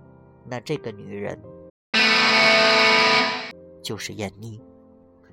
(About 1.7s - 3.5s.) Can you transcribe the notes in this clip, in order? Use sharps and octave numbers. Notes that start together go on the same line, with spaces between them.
A3 B3